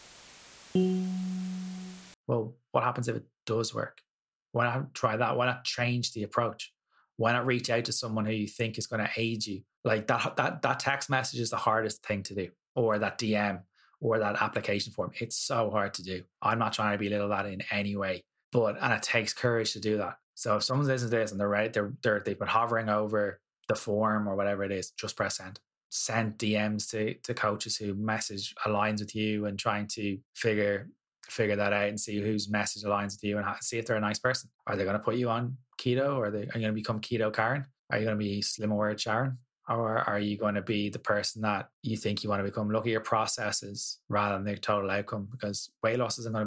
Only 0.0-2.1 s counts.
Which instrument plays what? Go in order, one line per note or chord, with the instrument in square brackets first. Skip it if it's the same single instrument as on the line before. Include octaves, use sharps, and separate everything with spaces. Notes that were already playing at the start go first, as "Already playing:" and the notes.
[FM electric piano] F#3